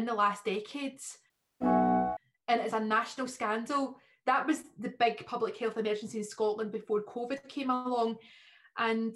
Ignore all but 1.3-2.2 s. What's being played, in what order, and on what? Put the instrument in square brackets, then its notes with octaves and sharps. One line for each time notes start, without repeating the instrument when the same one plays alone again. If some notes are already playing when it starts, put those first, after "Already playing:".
[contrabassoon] B1 [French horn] B3 [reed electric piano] E5 G#5 C#6 [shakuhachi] F#5